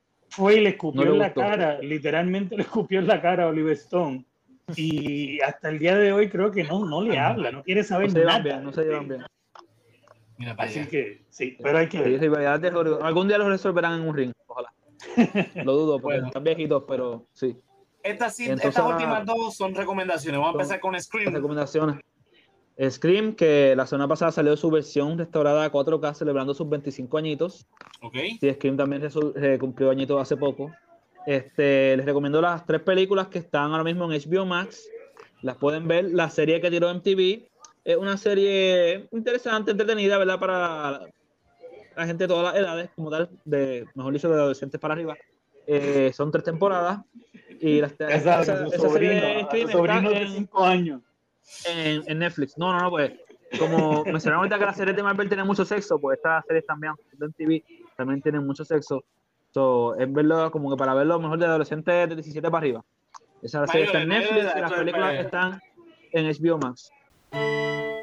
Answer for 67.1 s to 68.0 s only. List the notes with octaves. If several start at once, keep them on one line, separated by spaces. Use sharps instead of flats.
D3 A3 E5 B5